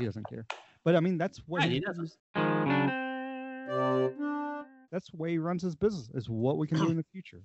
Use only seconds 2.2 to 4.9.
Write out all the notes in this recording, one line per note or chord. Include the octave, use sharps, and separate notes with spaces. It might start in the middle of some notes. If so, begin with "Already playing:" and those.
D#3 F3 G#3
C#3 F#3 D4
C4
C3 D5
D4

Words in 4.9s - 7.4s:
That's the way he runs his business. Is what we can do in the future.